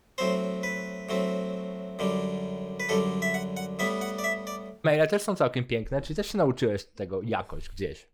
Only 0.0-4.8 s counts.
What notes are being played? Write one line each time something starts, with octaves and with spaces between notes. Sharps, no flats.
A2 F#3 C4 C5
B4
A2 F#3 C4
F#2 D3 G3
B4
F#2 D3 G3 A4
E5
F#5
F#5
A2 G3 B3 E5
F#5
D5
E5
D5